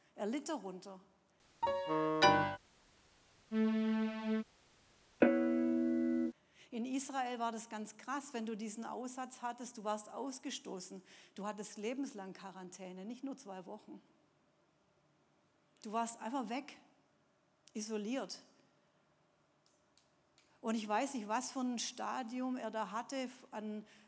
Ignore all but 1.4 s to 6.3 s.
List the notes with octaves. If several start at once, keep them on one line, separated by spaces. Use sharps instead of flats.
C#5 A#5
D#3
G1 D5 G5 B5 F#6
A3
B3 E4 B4 C#5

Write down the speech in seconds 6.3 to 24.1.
In Israel war das ganz krass, wenn du diesen Aussatz hattest, du warst ausgestoßen. Du hattest lebenslang Quarantäne, nicht nur zwei Wochen. Du warst einfach weg, isoliert. Und ich weiß nicht, was für ein Stadium er da hatte an,